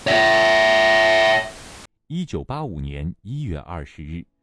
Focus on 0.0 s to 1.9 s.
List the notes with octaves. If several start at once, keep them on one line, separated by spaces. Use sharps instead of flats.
C#5 E5